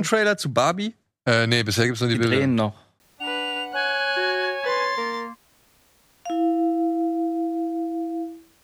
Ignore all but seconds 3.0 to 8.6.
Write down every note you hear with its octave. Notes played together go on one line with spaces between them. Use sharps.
D4 B4 F#5 F7
C#5 G#5 F#6
F#4
B4 C6 A6
A#3 A#4
E4 F5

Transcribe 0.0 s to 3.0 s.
Trailer zu Barbie? äh, nee, bisher gibt's nur die, Die Bilder. drehen noch.